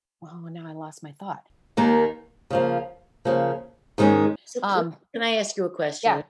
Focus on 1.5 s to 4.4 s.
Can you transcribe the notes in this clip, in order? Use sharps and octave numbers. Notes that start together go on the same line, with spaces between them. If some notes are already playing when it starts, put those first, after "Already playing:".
D#2 D#3 A#3
C#3 F3 A#3
C#3 F3 A#3
G#2 D#3 G#3 C#4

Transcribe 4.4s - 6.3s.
So um can i ask you a question?